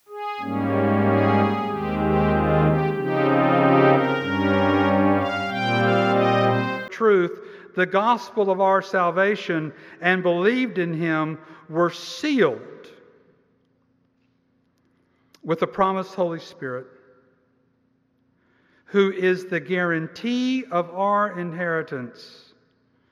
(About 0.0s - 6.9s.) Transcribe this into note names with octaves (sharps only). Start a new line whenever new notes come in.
G#4
G#2 G3 A#3 C#4
G#4
D#2 D#3 G#3 C4 G4
G4
F4
G4
C#3 F3 C4 D#4 G4
F4
G4
A#4
G2 G3 C#4
F5
A#2 G3 C4 G5
F5
D#5
C5